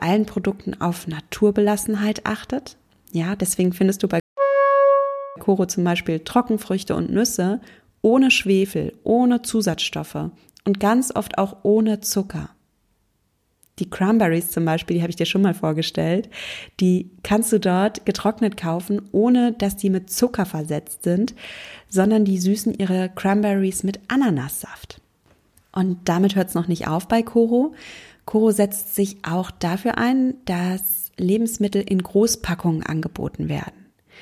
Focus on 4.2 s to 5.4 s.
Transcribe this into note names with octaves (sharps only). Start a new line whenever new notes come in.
C#5